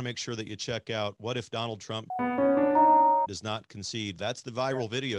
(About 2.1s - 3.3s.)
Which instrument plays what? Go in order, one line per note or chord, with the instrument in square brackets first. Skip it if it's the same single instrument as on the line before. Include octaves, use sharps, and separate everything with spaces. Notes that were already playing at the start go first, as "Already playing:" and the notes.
Already playing: [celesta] F#5
[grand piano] B3
[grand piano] C#4 [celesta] C#5
[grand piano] D4
[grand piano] D#4 [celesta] A#5